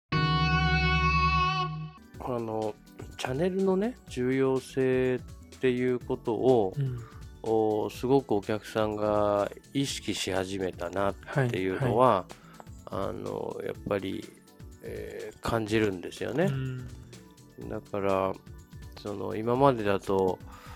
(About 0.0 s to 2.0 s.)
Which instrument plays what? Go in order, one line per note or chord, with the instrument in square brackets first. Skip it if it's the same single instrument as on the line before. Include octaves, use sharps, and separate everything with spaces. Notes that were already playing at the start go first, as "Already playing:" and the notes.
[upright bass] C#2 E3 [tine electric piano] D#3 [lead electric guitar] F#4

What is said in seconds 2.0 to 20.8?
あのチャンネルのね重要性っていうことを、うんをすごくお客さんが意識し始めたなっていうのは、はいはい、あのやっぱり、えー、感じるんですよね。だからその今までだと